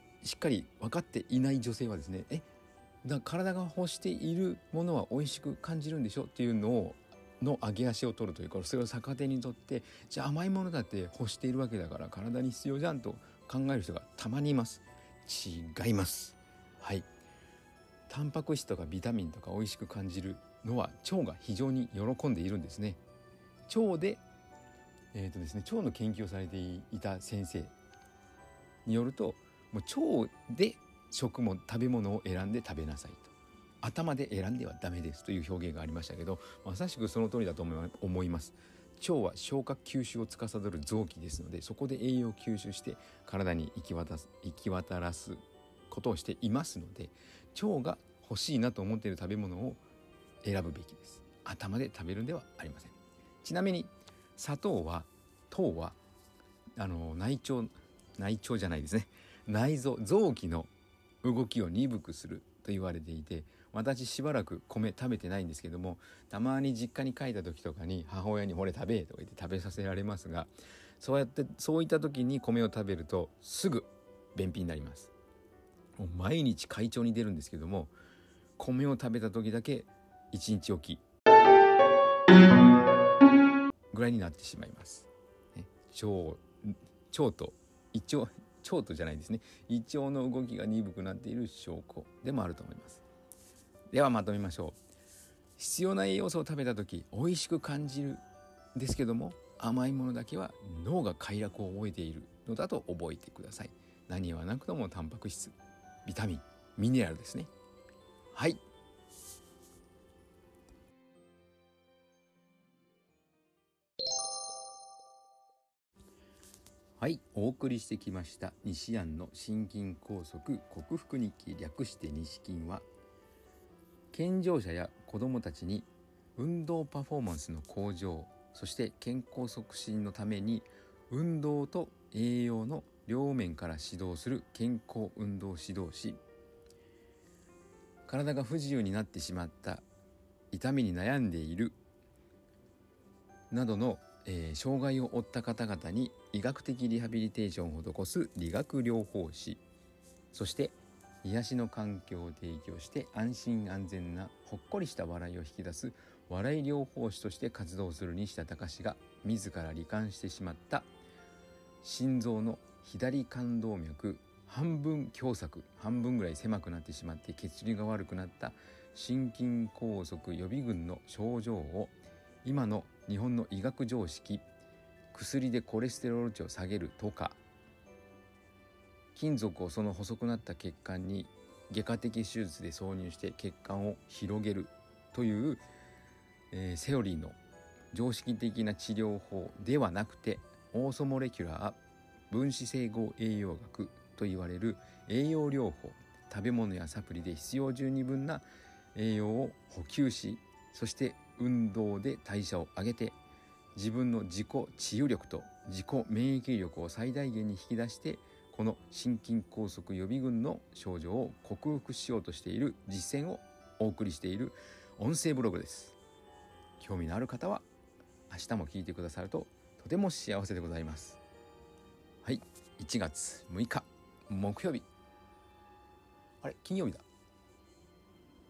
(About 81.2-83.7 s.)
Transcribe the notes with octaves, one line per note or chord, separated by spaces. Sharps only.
A4
G4
C#5
F#3
B2
C#5
C#4